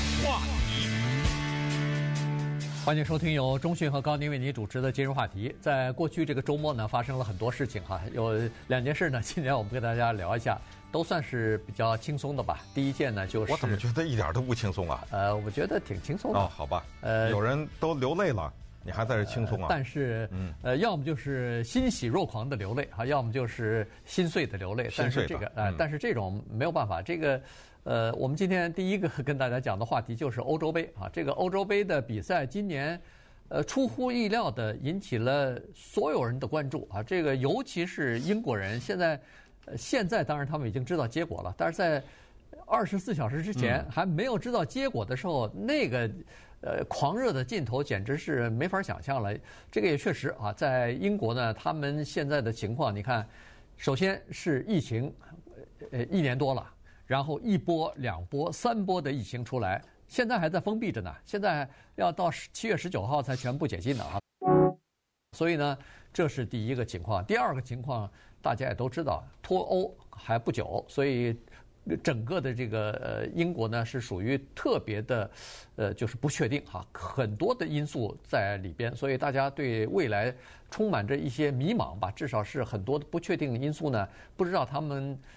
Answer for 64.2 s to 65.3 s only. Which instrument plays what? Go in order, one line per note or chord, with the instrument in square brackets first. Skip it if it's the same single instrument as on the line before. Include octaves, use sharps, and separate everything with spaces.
[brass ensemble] D#3 F#3 C#4 F#4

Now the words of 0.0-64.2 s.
话题，欢迎收听由中讯和高宁为您主持的《今日话题》。在过去这个周末呢，发生了很多事情哈，有两件事呢， 今天我们跟大家聊一下，都算是比较轻松的吧。第一件呢，就是我怎么觉得一点都不轻松啊？呃，我觉得挺轻松的。哦，好吧，呃，有人都流泪了。你还在这轻松啊？但是，嗯，呃，要么就是欣喜若狂的流泪啊，要么就是心碎的流泪。但是这个，呃，但是这种没有办法。这个，呃，我们今天第一个跟大家讲的话题就是欧洲杯 啊。这个欧洲杯的比赛今年，呃，出乎意料的引起了所有人的关注啊。这个尤其是英国人，现在，呃，现在当然他们已经知道结果了，但是在。二十四小时之前还没有知道结果的时候，嗯、那个呃狂热的劲头简直是没法想象了。这个也确实啊，在英国呢，他们现在的情况，你看，首先是疫情，呃一年多了，然后一波、两波、三波的疫情出来，现在还在封闭着呢，现在要到七月十九号才全部解禁的啊。